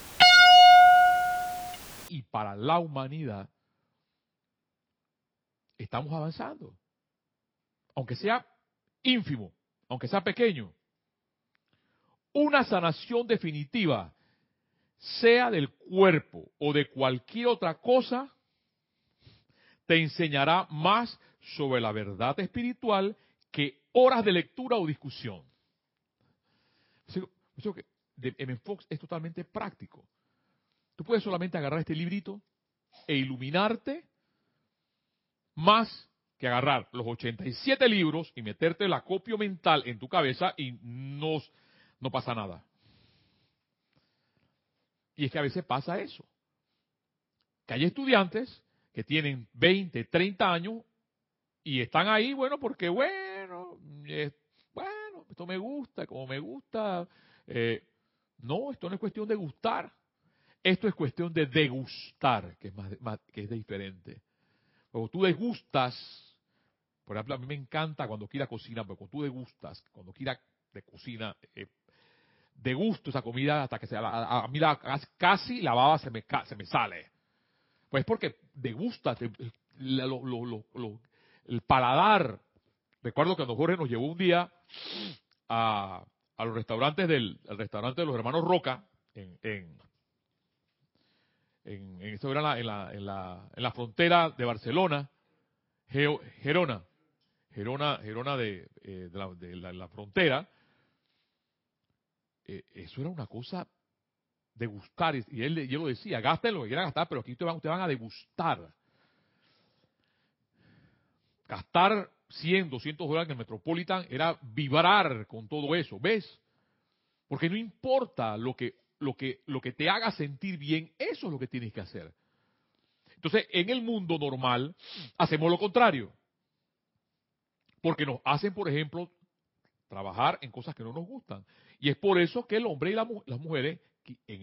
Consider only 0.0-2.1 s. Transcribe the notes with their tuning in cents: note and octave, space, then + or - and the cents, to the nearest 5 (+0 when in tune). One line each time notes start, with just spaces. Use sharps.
F#5 -45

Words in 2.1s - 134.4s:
y para la humanidad, estamos avanzando. Aunque sea ínfimo, aunque sea pequeño. Una sanación definitiva, sea del cuerpo o de cualquier otra cosa, te enseñará más sobre la verdad espiritual que horas de lectura o discusión. M. Fox es totalmente práctico. Tú puedes solamente agarrar este librito e iluminarte más que agarrar los 87 libros y meterte el acopio mental en tu cabeza y no, no pasa nada. Y es que a veces pasa eso. Que hay estudiantes que tienen 20, 30 años y están ahí, bueno, porque bueno, bueno, esto me gusta, como me gusta. Eh, no, esto no es cuestión de gustar. Esto es cuestión de degustar, que es, más, que es diferente. Cuando tú degustas, por ejemplo, a mí me encanta cuando quiera cocina, pero cuando tú degustas, cuando quiera de cocina, eh, degusto esa comida hasta que se, a, mí la, casi la baba se me, se me sale. Pues porque degusta el paladar. Recuerdo cuando Jorge nos llevó un día a, a los restaurantes del restaurante de los hermanos Roca en, en, en, esto era en la, en, la, en, la, frontera de Barcelona, Gerona, Gerona, Gerona de, eh, de, la, de la, frontera, eh, eso era una cosa de gustar. Y él, y lo decía, gasten lo que quieran gastar, pero aquí ustedes van, van a degustar. Gastar 100, 200 dólares en el Metropolitan era vibrar con todo eso, ¿ves? Porque no importa lo que, lo que, lo que te haga sentir bien, eso es lo que tienes que hacer. Entonces, en el mundo normal, hacemos lo contrario. Porque nos hacen, por ejemplo, trabajar en cosas que no nos gustan. Y es por eso que el hombre y las mujeres en